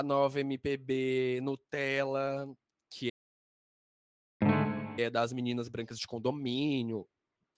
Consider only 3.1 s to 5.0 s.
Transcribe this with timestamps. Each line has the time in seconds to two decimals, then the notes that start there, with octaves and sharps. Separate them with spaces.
4.42 G#2
4.45 D3
4.49 A3
4.53 G#3